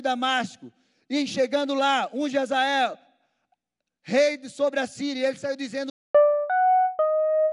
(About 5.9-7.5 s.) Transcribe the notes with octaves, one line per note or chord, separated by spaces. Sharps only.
D5
F#5
D#5